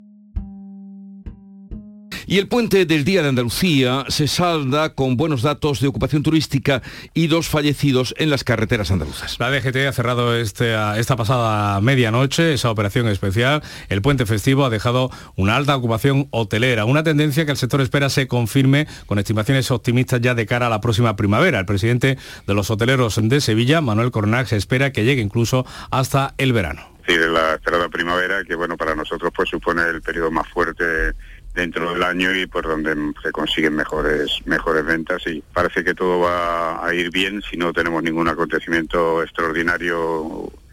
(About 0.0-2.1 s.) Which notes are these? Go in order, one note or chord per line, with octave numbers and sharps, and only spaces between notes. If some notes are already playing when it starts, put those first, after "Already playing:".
Already playing: G#3
G3
G3
G#3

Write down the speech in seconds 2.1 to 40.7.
Y el puente del Día de Andalucía se salda con buenos datos de ocupación turística y dos fallecidos en las carreteras andaluzas. La DGT ha cerrado este, esta pasada medianoche esa operación especial. El puente festivo ha dejado una alta ocupación hotelera, una tendencia que el sector espera se confirme con estimaciones optimistas ya de cara a la próxima primavera. El presidente de los hoteleros de Sevilla, Manuel Coronac, se espera que llegue incluso hasta el verano de la esperada primavera, que bueno, para nosotros pues supone el periodo más fuerte dentro del año y por donde se consiguen mejores mejores ventas. Y parece que todo va a ir bien si no tenemos ningún acontecimiento extraordinario